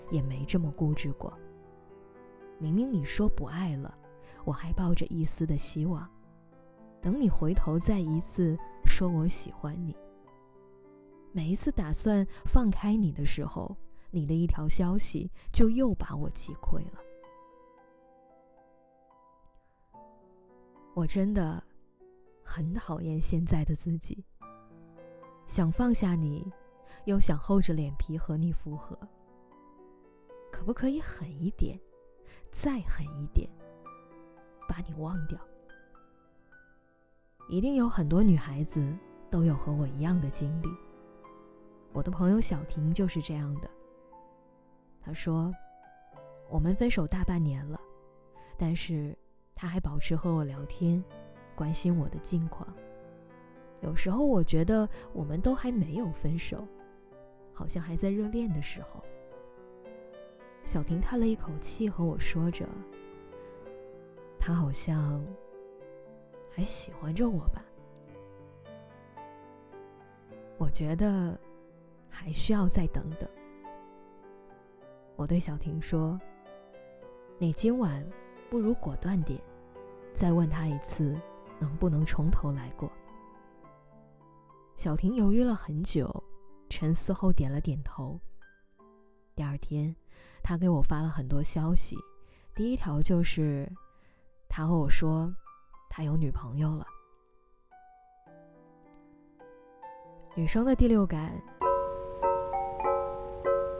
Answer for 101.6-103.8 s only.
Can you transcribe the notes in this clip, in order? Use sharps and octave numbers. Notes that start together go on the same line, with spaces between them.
F#4 A#4 C#5 B5
F#4 A#4 C#5 A#5
G5
A5
F#4 A#4 C#5 G#5
F#4 A#4 C#5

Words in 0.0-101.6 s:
也没这么固执过。明明你说不爱了，我还抱着一丝的希望，等你回头再一次说我喜欢你。每一次打算放开你的时候。你的一条消息就又把我击溃了。我真的很讨厌现在的自己，想放下你，又想厚着脸皮和你复合。可不可以狠一点，再狠一点，把你忘掉？一定有很多女孩子都有和我一样的经历。我的朋友小婷就是这样的。他说：“我们分手大半年了，但是他还保持和我聊天，关心我的近况。有时候我觉得我们都还没有分手，好像还在热恋的时候。”小婷叹了一口气，和我说着：“他好像还喜欢着我吧？”我觉得还需要再等等。我对小婷说：“你今晚不如果断点，再问他一次，能不能从头来过？”小婷犹豫了很久，沉思后点了点头。第二天，他给我发了很多消息，第一条就是他和我说他有女朋友了。女生的第六感